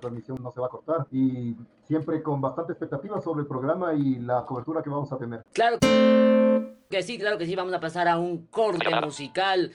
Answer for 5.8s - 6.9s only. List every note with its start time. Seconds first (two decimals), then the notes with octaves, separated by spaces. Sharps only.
5.82 A3 C4 D4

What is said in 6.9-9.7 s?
que sí, claro que sí, vamos a pasar a un corte musical